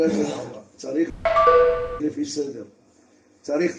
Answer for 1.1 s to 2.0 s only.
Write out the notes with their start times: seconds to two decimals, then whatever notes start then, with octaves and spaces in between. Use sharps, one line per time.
1.25 E5
1.36 D6
1.47 B4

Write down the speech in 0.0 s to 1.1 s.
לא יוצא ידי חובה. צריך